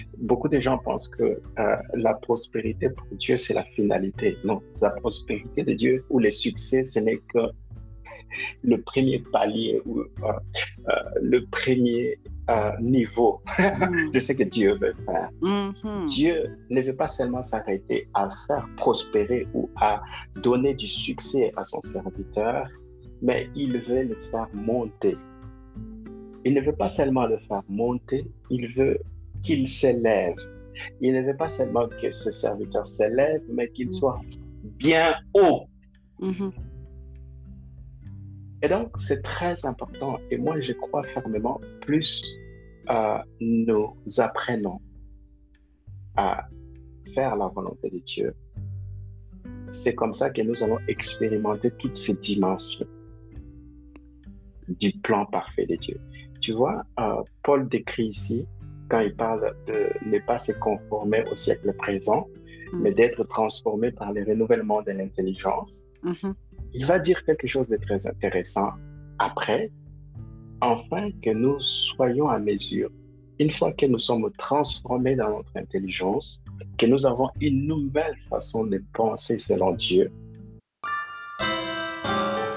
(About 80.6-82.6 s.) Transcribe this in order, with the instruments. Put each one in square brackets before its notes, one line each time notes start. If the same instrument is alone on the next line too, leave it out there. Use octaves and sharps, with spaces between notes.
[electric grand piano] D6 F6 A6
[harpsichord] E4 C5 E5
[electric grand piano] G#2 [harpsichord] C#4 G4
[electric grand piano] A4 G5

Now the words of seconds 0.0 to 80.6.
beaucoup de gens pensent que euh, la prospérité pour Dieu, c'est la finalité. Non, la prospérité de Dieu ou le succès, ce n'est que le premier palier ou euh, euh, le premier niveau mm. de ce que Dieu veut faire. Mm-hmm. Dieu ne veut pas seulement s'arrêter à faire prospérer ou à donner du succès à son serviteur, mais il veut le faire monter Il ne veut pas seulement le faire monter, il veut qu'il s'élève. Il ne veut pas seulement que ce serviteur s'élève, mais qu'il soit bien haut. Mm-hmm. Et donc, c'est très important. Et moi, je crois fermement, plus euh, nous apprenons à faire la volonté de Dieu, c'est comme ça que nous allons expérimenter toutes ces dimensions du plan parfait de Dieu. Tu vois, euh, Paul décrit ici, quand il parle de ne pas se conformer au siècle présent, mm. mais d'être transformé par le renouvellement de l'intelligence, mm-hmm. il va dire quelque chose de très intéressant après, afin que nous soyons à mesure une fois que nous sommes transformés dans notre intelligence, que nous avons une nouvelle façon de penser selon Dieu,